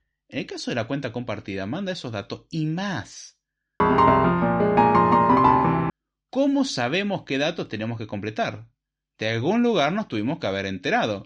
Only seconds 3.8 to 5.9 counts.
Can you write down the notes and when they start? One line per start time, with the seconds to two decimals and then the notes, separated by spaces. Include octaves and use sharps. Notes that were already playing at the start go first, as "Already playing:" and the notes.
Already playing: C2 F3 G#3 A5 B5 C#6
3.89 C3
3.98 A#5 C6
4.08 C2
4.24 F3
4.42 A#2
4.60 G#3
4.77 A#2 G#5 A#5
4.95 F3 A#5 C6
5.12 A#2 A#5 C6
5.29 C3 B5
5.37 C6
5.44 D2 A5 B5
5.64 E3